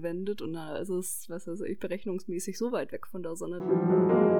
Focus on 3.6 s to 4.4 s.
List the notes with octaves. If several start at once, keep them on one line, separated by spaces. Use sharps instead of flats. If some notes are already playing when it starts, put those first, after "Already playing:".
Already playing: E3 F#3
F3 G3
F#3 G#3
G#3 A#3